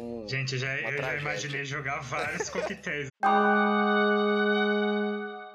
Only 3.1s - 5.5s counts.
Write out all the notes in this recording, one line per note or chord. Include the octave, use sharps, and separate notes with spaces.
G#3 F#5 G5 B5 D6 D#6 G6